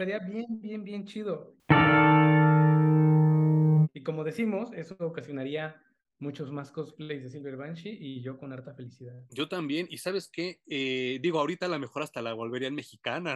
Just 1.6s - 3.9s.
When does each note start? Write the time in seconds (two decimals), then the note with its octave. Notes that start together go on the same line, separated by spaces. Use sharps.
1.70 D#3 A4 D5 F5